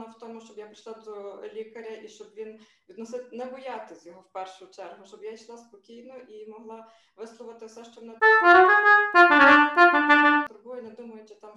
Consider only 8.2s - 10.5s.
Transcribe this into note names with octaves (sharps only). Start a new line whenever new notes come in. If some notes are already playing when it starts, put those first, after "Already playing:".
A4
F4
F#4
G#4
G#4
F4
D4
C#4
D4
F4
D4
D4
D4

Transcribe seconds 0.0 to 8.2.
в тому, щоб я прийшла до лікаря і щоб він відносив, не боятись його в першу чергу, щоб я йшла спокійно і могла висловити все, що мене